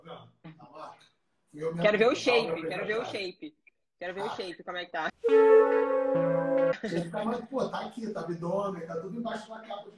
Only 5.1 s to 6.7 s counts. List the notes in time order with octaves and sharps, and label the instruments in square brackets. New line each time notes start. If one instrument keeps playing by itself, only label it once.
[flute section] A#4
[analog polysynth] C#4 [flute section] A4
[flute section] C5
B4
[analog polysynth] C#4
[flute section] C5
[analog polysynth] E3
C#4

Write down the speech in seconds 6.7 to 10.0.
Shape tá, mas, pô, tá aqui, tá abdômen, tá tudo embaixo de uma capa de